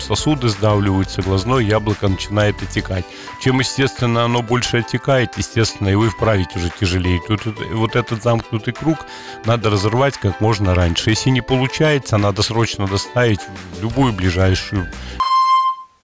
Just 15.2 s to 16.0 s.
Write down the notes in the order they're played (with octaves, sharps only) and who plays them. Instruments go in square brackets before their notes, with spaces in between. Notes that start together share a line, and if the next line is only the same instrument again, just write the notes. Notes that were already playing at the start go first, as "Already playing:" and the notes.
Already playing: [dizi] C6